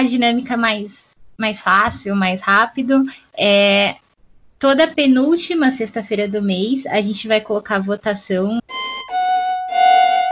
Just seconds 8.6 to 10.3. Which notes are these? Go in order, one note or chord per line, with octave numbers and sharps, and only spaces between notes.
C6
F#5
F5 F#5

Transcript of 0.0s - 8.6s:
a dinâmica mais, mais fácil, mais rápido, é, toda penúltima sexta-feira do mês a gente vai colocar votação